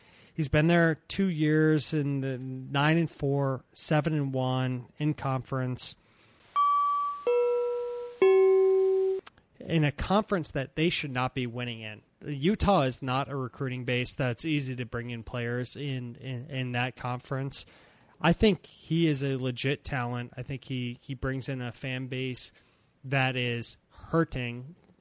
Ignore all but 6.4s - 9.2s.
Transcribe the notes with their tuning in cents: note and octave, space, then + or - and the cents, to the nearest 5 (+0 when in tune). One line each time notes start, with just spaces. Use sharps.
D6 -35
B4 -35
G4 -45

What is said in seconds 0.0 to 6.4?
he's been there two years in the nine and four, seven and one in conference,